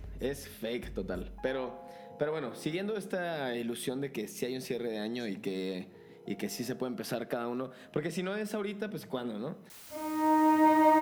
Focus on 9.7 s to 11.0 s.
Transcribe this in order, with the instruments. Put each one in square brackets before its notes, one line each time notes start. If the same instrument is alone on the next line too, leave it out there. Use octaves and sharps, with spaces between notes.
[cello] D#4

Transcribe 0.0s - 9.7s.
Es fake total. Pero, pero bueno, siguiendo esta ilusión de que sí hay un cierre de año y que, y que sí se puede empezar cada uno. Porque si no es ahorita, pues cuándo, ¿no?